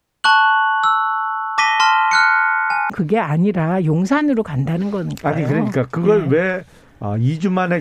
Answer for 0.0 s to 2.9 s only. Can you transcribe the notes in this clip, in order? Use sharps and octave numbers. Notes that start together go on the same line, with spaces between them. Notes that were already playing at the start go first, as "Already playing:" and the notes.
A5 C#6 F#6 F#7
E6
A5 D6 A#6 B6 D#7 G7
A5 C6 F6
F6 F#6 C#7
G#5